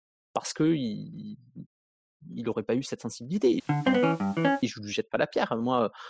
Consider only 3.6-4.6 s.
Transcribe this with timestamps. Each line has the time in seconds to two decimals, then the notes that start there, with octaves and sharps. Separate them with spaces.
3.69 D3
3.86 G2 C4
3.94 B3
4.03 E3 C#4
4.20 G2
4.37 E3
4.45 C#4